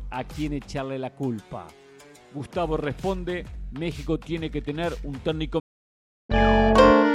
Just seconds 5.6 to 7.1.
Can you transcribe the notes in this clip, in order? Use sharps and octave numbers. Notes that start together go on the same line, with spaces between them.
F#1 A3 D5 G#5
D4 F#4 A#4 C5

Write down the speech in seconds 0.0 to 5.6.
a quién echarle la culpa. Gustavo responde, México tiene que tener un técnico